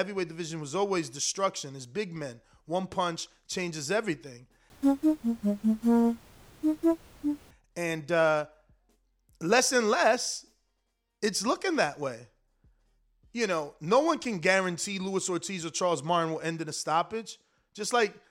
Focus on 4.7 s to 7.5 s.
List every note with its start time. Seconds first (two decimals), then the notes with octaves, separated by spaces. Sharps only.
4.83 C#4
5.03 D#4
5.24 A#3
5.43 G#3
5.64 A3
5.84 A#3
6.63 D#4
6.83 E4
7.24 D4